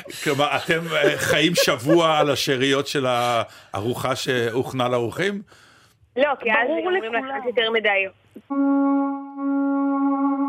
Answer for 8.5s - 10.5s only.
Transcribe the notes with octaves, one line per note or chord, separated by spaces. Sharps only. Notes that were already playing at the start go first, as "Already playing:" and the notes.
Already playing: C#4
C#4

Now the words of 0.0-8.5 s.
כלומר, אתם אה, חיים שבוע על השאריות של הארוחה שהוכנה לאורחים? לא, כי אז ברור אומרים לך יותר מדי.